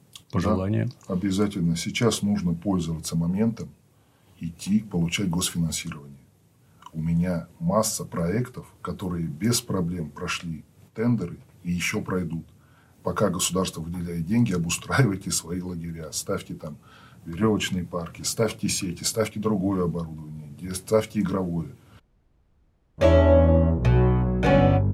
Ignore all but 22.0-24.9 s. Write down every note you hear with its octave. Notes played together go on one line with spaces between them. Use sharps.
E2 C#4 D4 E4
B1 B2 F#3
G1 D3 B3 C#4